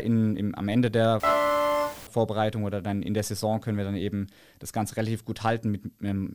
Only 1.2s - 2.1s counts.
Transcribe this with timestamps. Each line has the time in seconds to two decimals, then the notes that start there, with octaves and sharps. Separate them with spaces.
1.23 D4 E5 C6